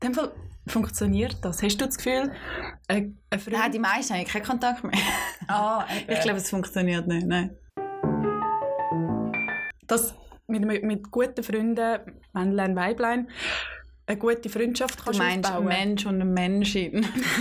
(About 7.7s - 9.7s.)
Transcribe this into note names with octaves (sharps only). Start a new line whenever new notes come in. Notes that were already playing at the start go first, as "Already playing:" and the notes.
G4
D2
G#4
A5
C#5
A5
E3
A1
D7
A6